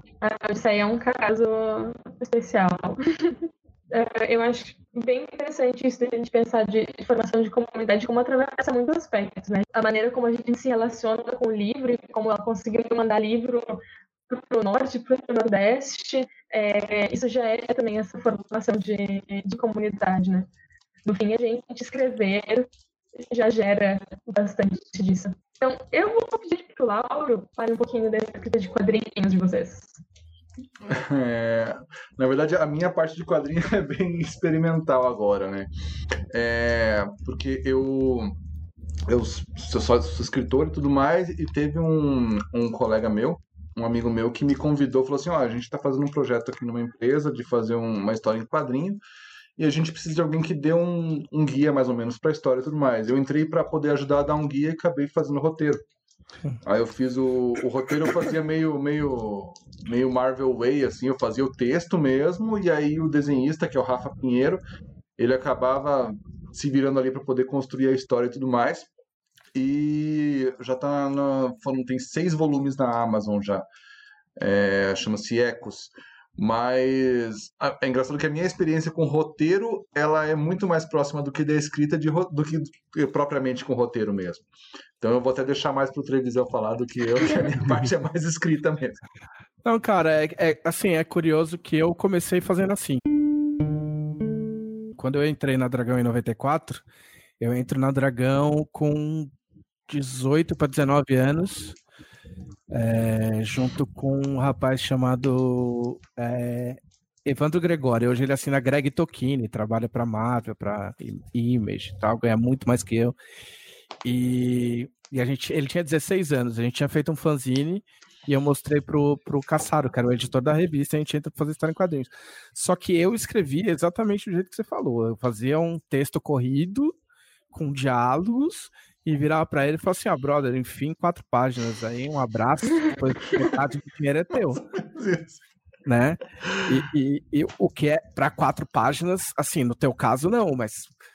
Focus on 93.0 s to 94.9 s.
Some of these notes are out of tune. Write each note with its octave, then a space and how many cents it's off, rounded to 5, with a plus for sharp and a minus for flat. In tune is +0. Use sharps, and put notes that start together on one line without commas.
D4 +15
D#3 -45
A3 -5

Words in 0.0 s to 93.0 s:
a Odisseia é um caso especial. É, eu acho bem interessante isso de a gente pensar de, de formação de comunidade como atravessa muitos aspectos, né? A maneira como a gente se relaciona com o livro, como ela conseguiu mandar livro para o norte, para o nordeste, é, isso já é também essa formação de, de comunidade, né? No fim, a gente escrever já gera bastante disso. Então, eu vou pedir para o Lauro falar um pouquinho da escrita de quadrinhos de vocês. É, na verdade, a minha parte de quadrinho é bem experimental agora, né? É, porque eu eu sou, sou escritor e tudo mais, e teve um, um colega meu um amigo meu que me convidou, falou assim, ó, oh, a gente está fazendo um projeto aqui numa empresa de fazer um, uma história em quadrinho e a gente precisa de alguém que dê um, um guia mais ou menos para a história e tudo mais. Eu entrei para poder ajudar a dar um guia e acabei fazendo o roteiro. Aí eu fiz o, o roteiro, eu fazia meio, meio, meio Marvel Way, assim, eu fazia o texto mesmo, e aí o desenhista, que é o Rafa Pinheiro, ele acabava se virando ali para poder construir a história e tudo mais. E já tá na. Falando, tem seis volumes na Amazon já. é, chama-se Ecos. Mas é engraçado que a minha experiência com roteiro ela é muito mais próxima do que da escrita de, do que propriamente com roteiro mesmo. Então eu vou até deixar mais para o Trevisel falar do que eu, que a minha parte é mais escrita mesmo. Não, cara, é, é, assim, é curioso que eu comecei fazendo assim.